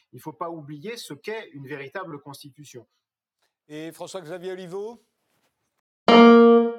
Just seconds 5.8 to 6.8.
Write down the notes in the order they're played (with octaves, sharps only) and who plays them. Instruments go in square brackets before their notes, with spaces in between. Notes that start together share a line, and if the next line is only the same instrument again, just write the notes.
[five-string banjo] A#3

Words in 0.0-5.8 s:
Il ne faut pas oublier ce qu'est une véritable constitution. Et François-Xavier Oliveau